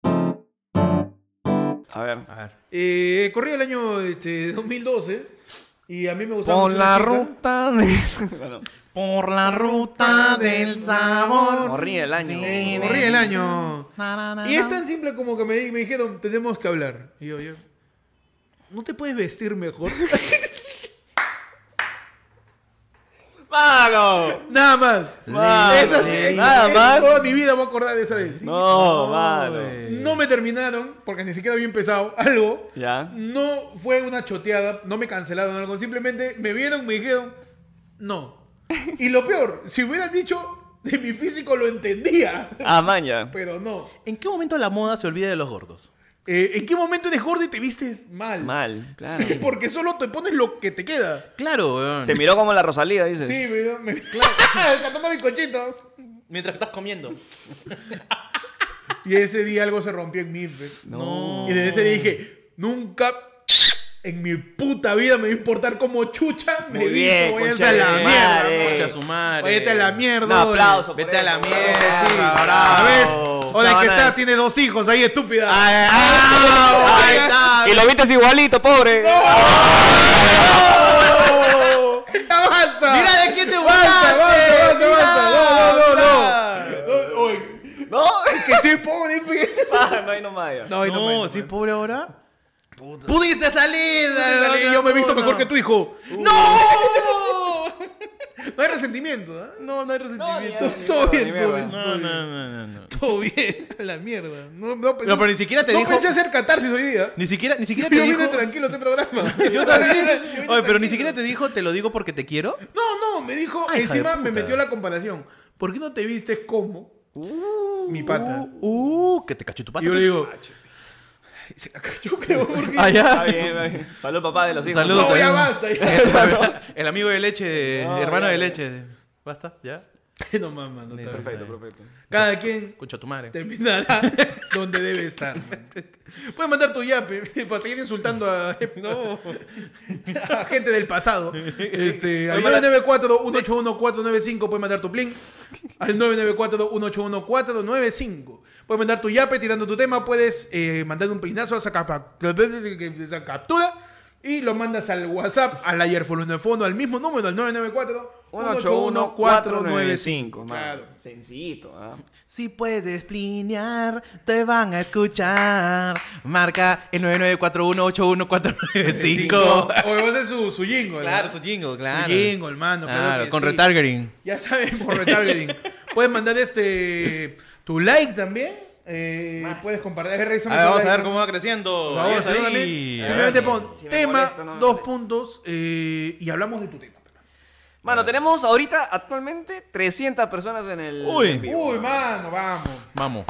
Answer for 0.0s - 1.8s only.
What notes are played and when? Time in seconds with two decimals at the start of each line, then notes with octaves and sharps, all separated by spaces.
0.04 C#3 F3 A3 C4 D#4
0.75 F#2 D3 F3 A3 D4
1.45 D3 G3 B3 E4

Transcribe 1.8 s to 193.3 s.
A ver. A ver. Eh, corría el año este, 2012 y a mí me gustaba Por mucho la ruta de... bueno, Por la ruta del sabor. Corría el año. Corría el año. Na, na, na, Y es tan simple como que me, me dijeron, tenemos que hablar. Y yo, yo, ¿no te puedes vestir mejor? ¡Mano! Nada más. Mano, Esa sí, nada más. Toda mi vida voy a acordar de esa vez. No, mano. No me terminaron, porque ni siquiera había empezado algo. Ya. No fue una choteada, no me cancelaron algo. Simplemente me vieron, me dijeron, no. Y lo peor, si hubieran dicho de mi físico lo entendía, Ah, man, ya. pero no. ¿En qué momento la moda se olvida de los gordos? Eh, ¿En qué momento eres gordo y te vistes mal? Mal, claro. Sí, porque solo te pones lo que te queda. Claro, weón. Te miró como la Rosalía, dices. Sí, me, me... cantando mi cochito. Mientras estás comiendo. Y ese día algo se rompió en mí. pues. No. Y desde ese día dije, nunca en mi puta vida me va a importar cómo chucha me Muy bien, concha a la mierda. Concha su madre. Váyate a la mierda. Un aplauso. por Vete a la eso, mierda, Sí, bravo. a ver, o la que está tiene dos hijos ahí, estúpida. Ay, ah, ahí está. Y lo viste igualito, pobre. ¡Oh! ¡Ya basta! Mira de quién te ¡Basta, basta, basta, basta! No, no, no, no. No, ¿No? que soy pobre. Ah, no hay nomás. No, no, No, ahí no, sí, no. pobre ahora. Pudiste salir. Yo me he visto mejor que tu hijo. ¡No! No hay resentimiento, ¿ah? No, no hay resentimiento. Todo bien, todo bien, No, todo no, bien. no, no, no. Todo bien, a la mierda. No, no, pensé, No, pero ni siquiera te no dijo. pensé hacer catarsis hoy día. Ni siquiera, ni siquiera te Yo dijo. vine tranquilo a ese programa. Yo también. Yo Oye, pero tranquilo. ni siquiera te dijo, te lo digo porque te quiero. No, no, me dijo, Ay, encima me puta. metió la comparación. ¿Por qué no te vistes como mi pata? Uh, que te cachó tu Y pata. yo le digo, "Ay, se la cayó, creo, porque... Ah, Está ya. bien, está bien. Salud, papá de los hijos. Saludos, No, ya basta. Ya. El amigo de leche, No, hermano ya, de ya. leche. ¿Basta? ¿Ya? no mames, no está bien. Perfecto, perfecto. Cada quien Concha tu madre. terminará donde debe estar. Puedes mandar tu yape para seguir insultando a, no, a gente del pasado. Este, al 994-181-495 puedes mandar tu plin. Al 994-181-495. Puedes mandar tu yape tirando tu tema. Puedes eh, mandar un plinazo a esa, capa- esa captura. Y lo mandas al WhatsApp, al ayer en el fondo, al mismo número, al 994 181-495. Claro. Claro. Sencillito, ¿ah? Si puedes plinear, te van a escuchar. Marca el 9941814995. Oye, va a ser su, su jingle. Claro, ¿no? su jingle, Su claro. jingle, hermano. claro con sí. retargeting. Ya saben, por retargeting. puedes mandar este tu like también. Eh, puedes compartir. A ver, vamos a ver cómo va creciendo. Por favor, Ahí. Simplemente pon Si tema, molesto, no me dos puntos eh, y hablamos de tu tema. Mano, tenemos ahorita actualmente 300 personas en el. Uy. en vivo. Uy, mano, vamos. Vamos, vamos.